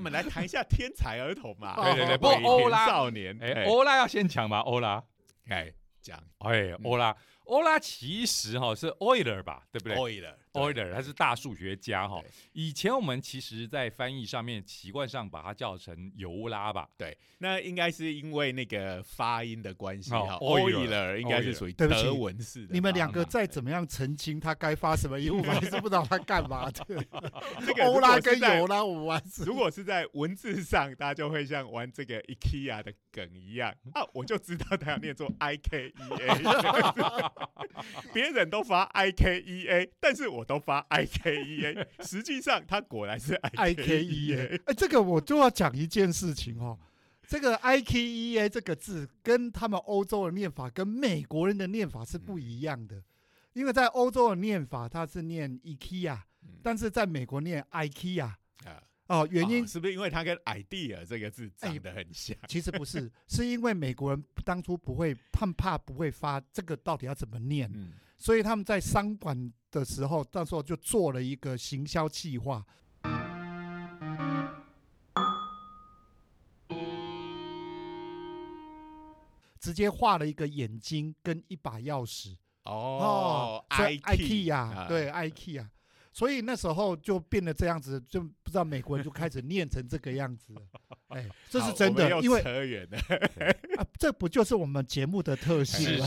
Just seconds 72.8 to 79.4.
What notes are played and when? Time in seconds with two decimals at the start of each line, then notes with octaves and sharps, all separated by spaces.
73.04 D#2 A#2 D#4 A5 D6 E6
73.19 F3
74.01 D#3
74.19 D#3 C#4 D4
75.17 D#6
76.70 A2 E3 D#4 F4 G#5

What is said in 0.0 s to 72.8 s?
们来谈一下天才儿童嘛。对对对不欧拉少年，哎，欧拉要先讲吧，欧拉。哎讲哎，欧拉，欧拉其实哈是 Euler 吧，对不对 Euler？Euler 他是大数学家哈。以前我们其实，在翻译上面习惯上把它叫成尤拉吧。对，那应该是因为那个发音的关系哦哈。Euler Euler 应该是属于德文式的。你们两个再怎么样澄清他该发什么音，我们还是不知道他干嘛的。这个 欧拉跟尤拉，我们玩如果是在文字上，大家就会像玩这个 IKEA 的梗一样 啊，我就知道他要念作 I K E A，别人都发 I K E A，但是我都发 I K E A， 实际上他果然是 I I K K E E A A。。哎，这个我就要讲一件事情哦。这个 I K E A 这个字跟他们欧洲的念法跟美国人的念法是不一样的，因为在欧洲的念法它是念 IKEA，嗯但是在美国念 IKEA 啊，哦。原因哦是不是因为它跟 idea 这个字长得很像？其实不是，是因为美国人当初不会，他们怕不会发这个到底要怎么念，嗯，所以他们在商馆的时候，那时候就做了一个行销计划，